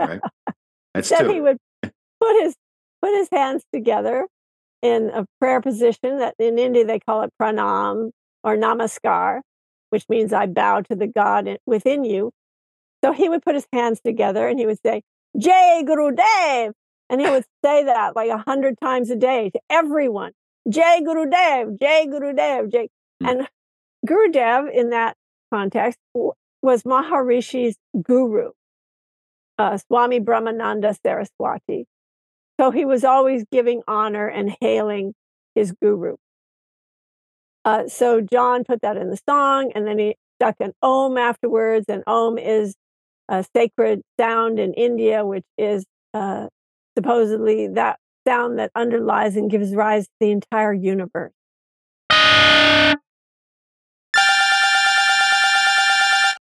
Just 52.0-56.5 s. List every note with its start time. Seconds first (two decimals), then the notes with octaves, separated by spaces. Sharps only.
52.11 D4 D#5
54.14 G5 F6 A6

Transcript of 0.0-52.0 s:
Right? That's instead he would put his put his hands together in a prayer position that in India they call it pranam or namaskar, which means I bow to the God within you. So he would put his hands together and he would say, Jai Guru Dev. And he would say that like a hundred times a day to everyone. Jai Guru Dev, Jai Guru Dev, Jai. Hmm. And Guru Dev in that context was Maharishi's guru, uh, Swami Brahmananda Saraswati. So he was always giving honor and hailing his guru. Uh, so John put that in the song, and then he stuck an om afterwards. And om is a sacred sound in India, which is uh, supposedly that sound that underlies and gives rise to the entire universe.